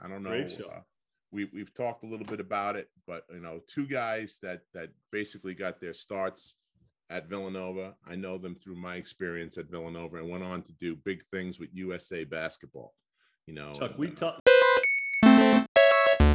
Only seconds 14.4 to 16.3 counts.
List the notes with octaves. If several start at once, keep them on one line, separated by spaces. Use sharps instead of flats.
B4 C5
C#7
A3 C4
C#5 E5
D2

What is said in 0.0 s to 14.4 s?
I don't know. Great Uh, we we've talked a little bit about it, but you know, two guys that that basically got their starts at Villanova. I know them through my experience at Villanova and went on to do big things with USA basketball. You know, Chuck, we talked